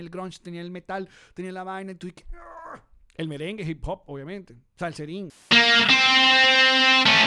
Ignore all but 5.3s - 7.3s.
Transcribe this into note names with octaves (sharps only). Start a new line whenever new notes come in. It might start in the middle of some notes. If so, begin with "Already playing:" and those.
A#3
C4
A3 C#4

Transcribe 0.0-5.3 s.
el grunge, tenía el metal, tenía la vaina. y tú y que- el merengue, hip hop, obviamente. Salserín.